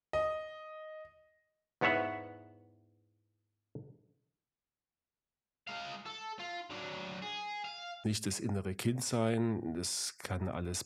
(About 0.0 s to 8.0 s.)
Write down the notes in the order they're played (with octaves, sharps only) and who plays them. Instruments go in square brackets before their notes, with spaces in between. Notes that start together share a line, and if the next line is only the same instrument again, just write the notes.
[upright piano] D#5
[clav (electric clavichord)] E2 G#2 B3 C#5 E5 F#5
[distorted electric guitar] G#3 F5
A4
F4
F#3 D4
G#4
F5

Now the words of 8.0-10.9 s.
nicht das innere Kind sein, das kann alles